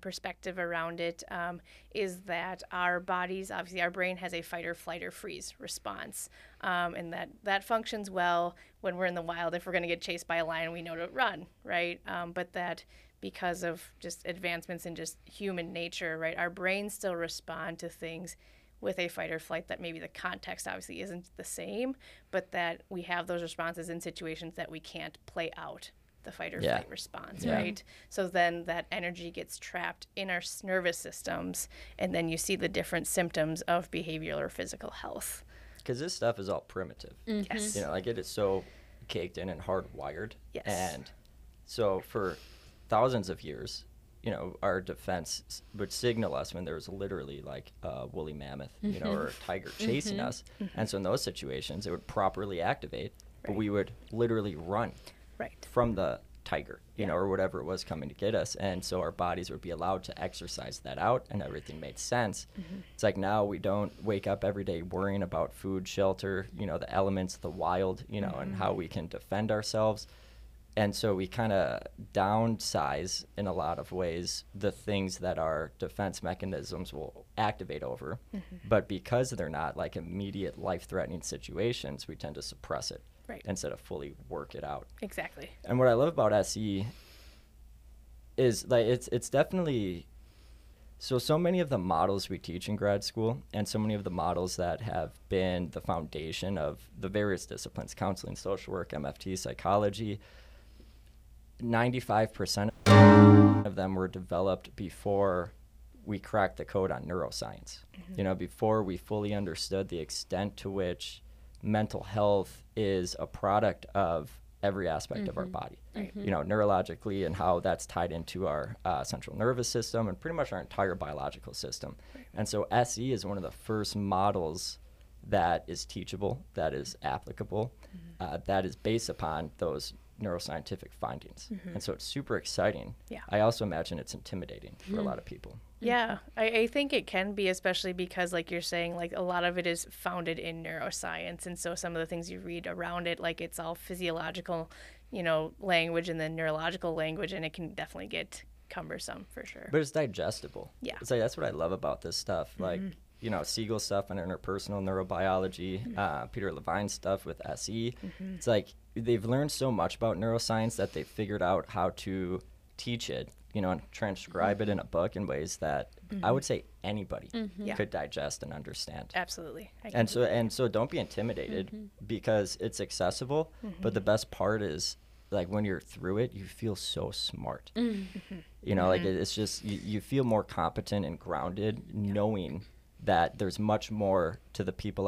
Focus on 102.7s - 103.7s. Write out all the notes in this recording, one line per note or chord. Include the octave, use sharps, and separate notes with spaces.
G#2 C4 D4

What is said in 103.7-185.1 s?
of them were developed before we cracked the code on neuroscience. Mm-hmm. You know, before we fully understood the extent to which mental health is a product of every aspect mm-hmm. of our mm-hmm. body. Mm-hmm. You know, neurologically and how that's tied into our uh, central nervous system and pretty much our entire biological system. Right. And so SE is one of the first models that is teachable, that is applicable, uh, that is based upon those neuroscientific findings. Mm-hmm. And so it's super exciting. Yeah. I also imagine it's intimidating for a hmm. lot of people. Yeah, I, I think it can be, especially because, like you're saying, like a lot of it is founded in neuroscience. And so some of the things you read around it, like it's all physiological, you know, language and then neurological language, and it can definitely get cumbersome for sure. But it's digestible. Yeah. It's like that's what I love about this stuff. Mm-hmm. Like, you know, Siegel stuff and interpersonal neurobiology, mm-hmm. uh, Peter Levine stuff with SE. It's like they've learned so much about neuroscience that they've figured out how to teach it, you know, and transcribe it in a book in ways that I would mm-hmm. say anybody mm-hmm. Yeah. could digest and understand. Absolutely. I And so and so don't be intimidated mm-hmm. because it's accessible, but the best part is like when you're through it, you feel so smart. You know, like it's just you, you feel more competent and grounded knowing that there's much more to the people